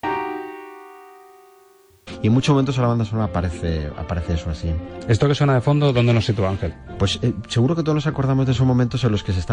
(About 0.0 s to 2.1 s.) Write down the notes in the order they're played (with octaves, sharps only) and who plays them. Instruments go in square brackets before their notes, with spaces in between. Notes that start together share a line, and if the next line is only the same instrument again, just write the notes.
[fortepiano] D#4 F#4 G4 G5 A#5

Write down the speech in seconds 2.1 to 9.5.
Y en muchos momentos a la banda sonora aparece, aparece eso así. ¿Esto que suena de fondo, dónde nos sitúa Ángel? Pues eh, seguro que todos nos acordamos de esos momentos en los que se está